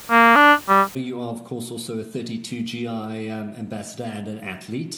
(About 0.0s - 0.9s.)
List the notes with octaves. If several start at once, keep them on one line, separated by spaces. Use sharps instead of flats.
A#3
D4
G3